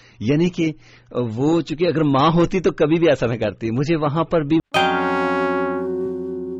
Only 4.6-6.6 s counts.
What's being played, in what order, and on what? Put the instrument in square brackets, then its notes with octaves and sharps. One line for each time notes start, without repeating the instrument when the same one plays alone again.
[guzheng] F2 F#3 F5 [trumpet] C#4 [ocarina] F#4 [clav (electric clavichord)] D#5 G5